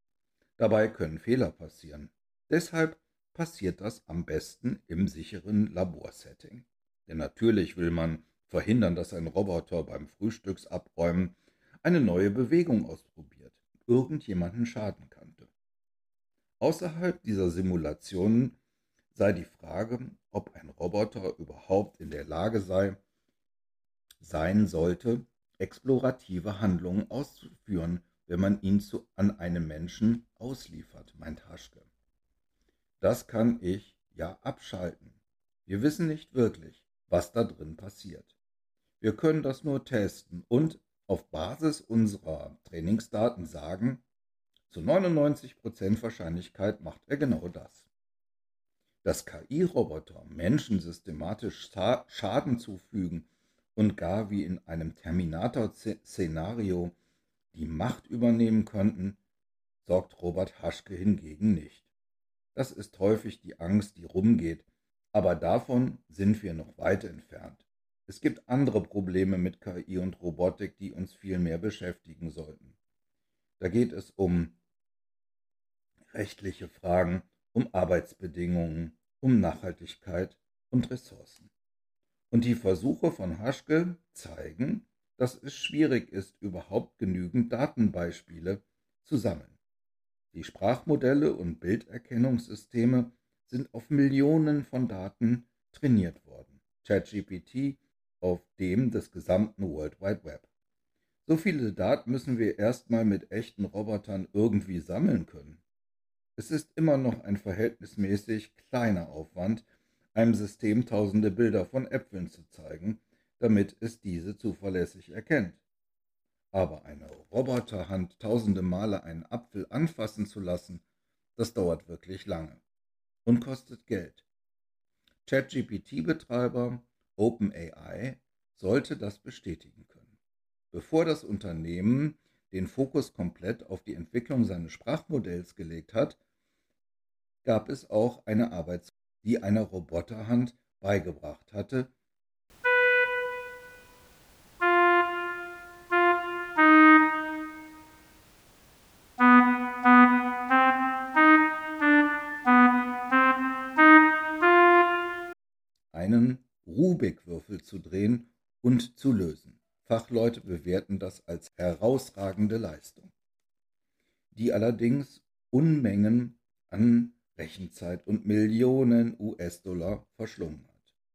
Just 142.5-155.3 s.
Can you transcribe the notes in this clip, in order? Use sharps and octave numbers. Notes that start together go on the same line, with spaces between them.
B4
F4
F4
D#4
B3
B3
C4
D#4
D4
B3
C4
D#4
F4